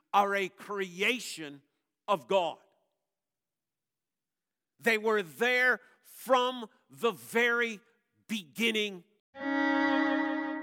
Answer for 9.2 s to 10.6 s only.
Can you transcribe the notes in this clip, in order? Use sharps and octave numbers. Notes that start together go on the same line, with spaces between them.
C#4 D#4